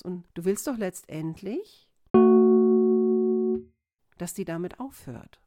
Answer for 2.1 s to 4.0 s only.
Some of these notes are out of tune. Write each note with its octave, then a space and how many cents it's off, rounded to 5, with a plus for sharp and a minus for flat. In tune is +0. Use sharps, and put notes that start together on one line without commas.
A3 +40 F#4 +0